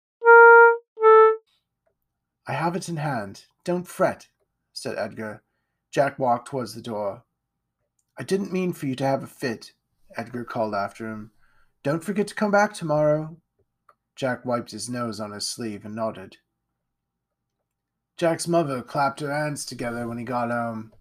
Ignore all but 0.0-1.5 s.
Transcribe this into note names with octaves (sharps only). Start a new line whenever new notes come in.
A#4
A4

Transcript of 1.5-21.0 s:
I have it in hand. Don't fret, said Edgar. Jack walked towards the door. I didn't mean for you to have a fit, Edgar called after him. Don't forget to come back tomorrow. Jack wiped his nose on his sleeve and nodded. Jack's mother clapped her hands together when he got home.